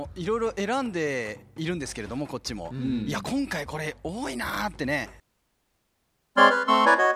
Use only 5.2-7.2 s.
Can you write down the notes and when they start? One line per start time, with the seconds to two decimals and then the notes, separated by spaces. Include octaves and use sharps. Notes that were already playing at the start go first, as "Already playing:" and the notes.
6.37 G#3 C4 C#5 D5 C6 F6
6.50 B4 F6
6.68 A3 C4 C6 C#6 E6
6.86 E4 B4 C#5 D5 G#5 A#5
6.98 F#4 C#5 D#5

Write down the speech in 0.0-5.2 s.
いろいろ選んでいるんですけれどもこっちも、ん。いや今回これ多いなーってね。